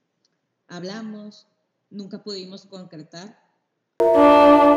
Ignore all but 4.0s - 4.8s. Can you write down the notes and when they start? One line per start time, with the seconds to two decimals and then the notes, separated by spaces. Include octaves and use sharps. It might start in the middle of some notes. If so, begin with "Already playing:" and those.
Already playing: F4 A#4 E5 A#5
4.16 D4